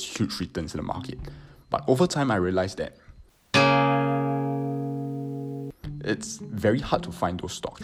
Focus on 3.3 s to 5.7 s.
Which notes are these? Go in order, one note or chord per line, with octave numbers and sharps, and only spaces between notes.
C#3 A#3 G#4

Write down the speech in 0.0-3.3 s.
huge returns in the market. But over time, I realized that